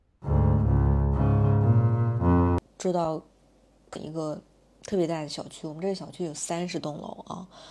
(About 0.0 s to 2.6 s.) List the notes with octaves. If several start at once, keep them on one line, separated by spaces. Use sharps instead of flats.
D2 G#2
C#2
G#2 C#3
A#2
F2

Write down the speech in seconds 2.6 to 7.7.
住到一个特别大的小区，我们这个小区有三十栋楼啊，